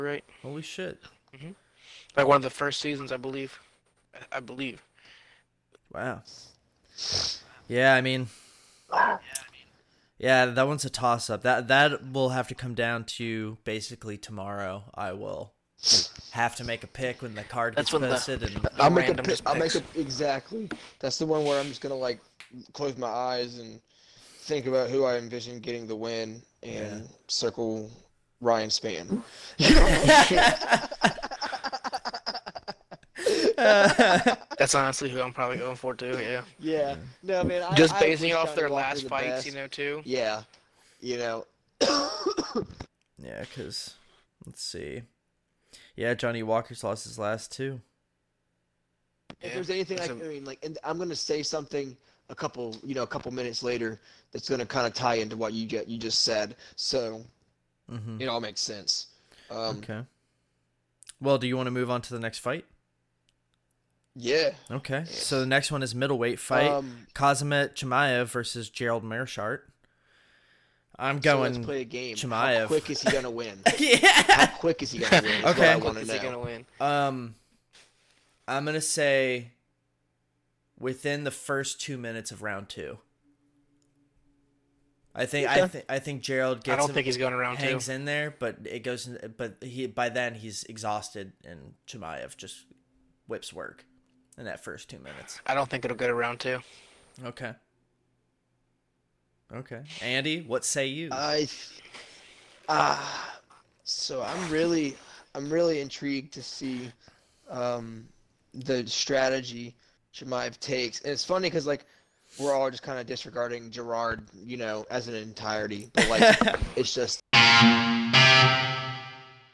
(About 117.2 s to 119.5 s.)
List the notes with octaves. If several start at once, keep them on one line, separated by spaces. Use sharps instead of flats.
A#2
C3